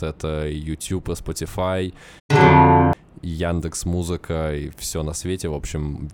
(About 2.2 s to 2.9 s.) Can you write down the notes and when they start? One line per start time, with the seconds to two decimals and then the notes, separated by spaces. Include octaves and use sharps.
2.30 D3
2.35 F#3
2.41 F2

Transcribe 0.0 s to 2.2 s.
Это YouTube, Spotify,